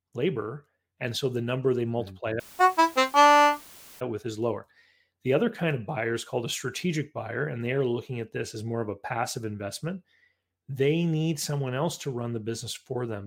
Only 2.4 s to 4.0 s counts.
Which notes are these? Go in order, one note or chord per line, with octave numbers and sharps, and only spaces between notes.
F#4
E4
C4
D4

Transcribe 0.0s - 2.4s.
labor, and so the number they multiply mm-hmm.